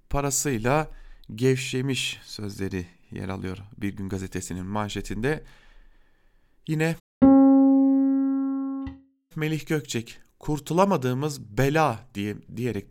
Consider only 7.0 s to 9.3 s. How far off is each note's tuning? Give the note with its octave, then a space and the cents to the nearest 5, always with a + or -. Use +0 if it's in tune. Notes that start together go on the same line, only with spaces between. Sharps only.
C#4 -40